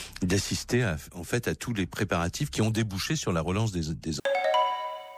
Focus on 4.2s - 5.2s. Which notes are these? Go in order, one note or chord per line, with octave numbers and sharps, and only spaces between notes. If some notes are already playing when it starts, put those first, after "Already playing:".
C#5
F#5
D#5
B5